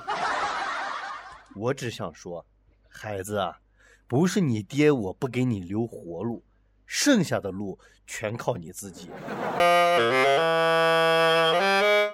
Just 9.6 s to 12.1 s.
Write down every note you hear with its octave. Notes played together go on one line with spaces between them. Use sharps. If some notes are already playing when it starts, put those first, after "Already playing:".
Already playing: F3
A#2
C3
C#3
E3
F3
G3
G#3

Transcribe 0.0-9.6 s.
我只想说，孩子啊，不是你爹我不给你留活路，剩下的路全靠你自己。